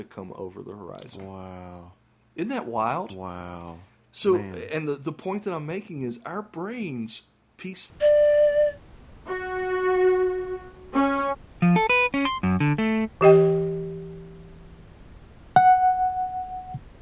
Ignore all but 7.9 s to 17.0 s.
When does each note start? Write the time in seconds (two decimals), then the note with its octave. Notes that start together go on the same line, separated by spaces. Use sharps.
8.01 D5
9.27 F#4
10.94 C#4
11.62 F3
11.76 A4
11.90 B4
12.14 C#4
12.25 C6
12.43 F#2
12.60 D3
12.78 A3
13.21 E3 G4 D#5 G5
15.56 F#5